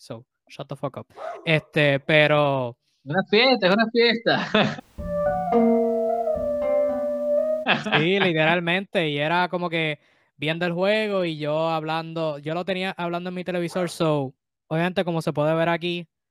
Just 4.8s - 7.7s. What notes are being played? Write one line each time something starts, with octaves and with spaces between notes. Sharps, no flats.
F3 D5
F3 F#5
F5
A#3 E5
F5
E5
D#5
B3 D5
C4
B3
D5
D#5